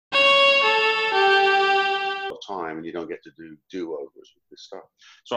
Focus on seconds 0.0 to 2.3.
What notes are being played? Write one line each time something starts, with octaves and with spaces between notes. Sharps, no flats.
C#5
A4
G4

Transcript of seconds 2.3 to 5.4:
of time and you don't get to do do-overs with this stuff. So